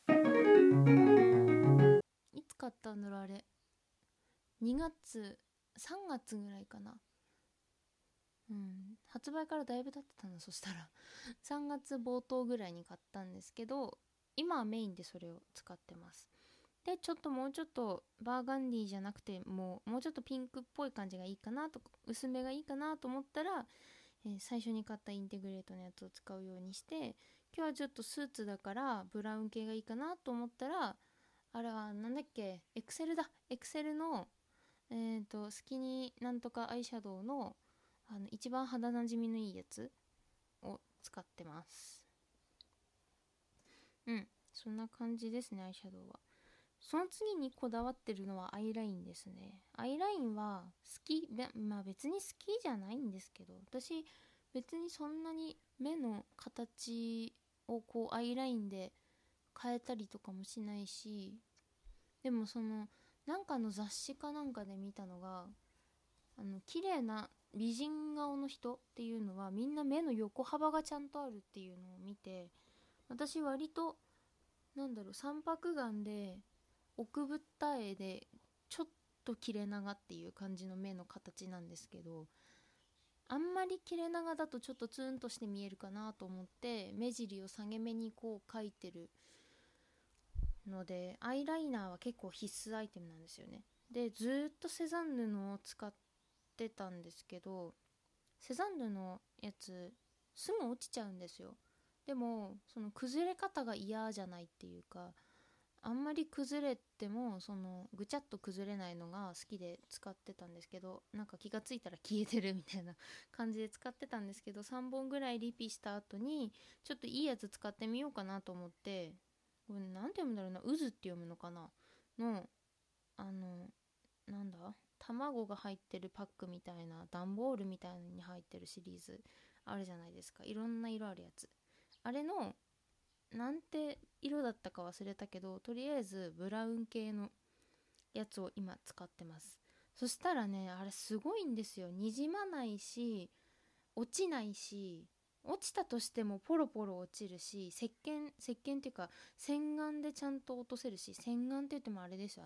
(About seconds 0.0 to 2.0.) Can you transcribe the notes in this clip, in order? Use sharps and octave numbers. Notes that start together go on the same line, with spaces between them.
D#4 D#5
A#3 C#5
A#4
D#4
G#4
C#4 F#4
C#3
C#4 A#4
F#4
A#2 G#4
A#3 F#4
A#2
D#4
C#3
F#3 G#4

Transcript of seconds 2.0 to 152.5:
いつ買ったんだろうあれ。2月 3月ぐらいかな。うん発売からだいぶ経ってたなそしたら。3月冒頭ぐらいに買ったんですけど 今はメインでそれを使ってます。でちょっともうちょっとバーガンディじゃなくてもうもうちょっとピンクっぽい感じがいいかなとか薄めがいいかなと思ったら、えー、最初に買ったインテグレートのやつを使うようにして今日はちょっとスーツだからブラウン系がいいかなと思ったらあれはなんだっけエクセルだ。エクセルのえっ、ー、とスキニーなんとかアイシャドウのあの一番肌なじみのいいやつを使ってます。うん。そんな感じですねアイシャドウは。その次にこだわってるのはアイラインですね。アイラインは好きまあ別に好きじゃないんですけど私別にそんなに目の形をこうアイラインで変えたりとかもしないしでもそのなんかの雑誌かなんかで見たのがあの綺麗な美人顔の人っていうのはみんな目の横幅がちゃんとあるっていうのを見て私割となんだろう三白眼で奥ぶった絵でちょっと切れ長っていう感じの目の形なんですけどあんまり切れ長だとちょっとツーンとして見えるかなと思って目尻を下げ目にこう描いてるのでアイライナーは結構必須アイテムなんですよね。でずっとセザンヌのを使ってたんですけどセザンヌのやつすぐ落ちちゃうんですよ。でもその崩れ方が嫌じゃないっていうかあんまり崩れてもそのぐちゃっと崩れないのが好きで使ってたんですけどなんか気が付いたら消えてるみたいな 感じで使ってたんですけど3本ぐらいリピした後にちょっといいやつ使ってみようかなと思って これ何て読むんだろうな渦って読むのかな？のあのなんだ？卵が入ってるパックみたいな段ボールみたいに入ってるシリーズあるじゃないですか。いろんな色あるやつ。あれのなんて色だったか忘れたけどとりあえずブラウン系のやつを今使ってます。そしたらねあれすごいんですよ。にじまないし落ちないし落ちたとしてもポロポロ落ちるし石鹸石鹸っていうか洗顔でちゃんと落とせるし洗顔って言ってもあれですよ。